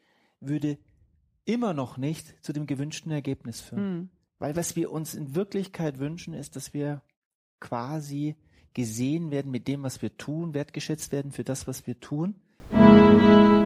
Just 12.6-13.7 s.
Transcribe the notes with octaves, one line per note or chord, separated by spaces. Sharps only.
F2 G#2 C#3 G#3 A#3 E4
G#3 E4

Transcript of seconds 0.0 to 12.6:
würde immer noch nicht zu dem gewünschten Ergebnis führen. Mhm. Weil was wir uns in Wirklichkeit wünschen, ist, dass wir quasi gesehen werden mit dem, was wir tun, wertgeschätzt werden für das, was wir tun.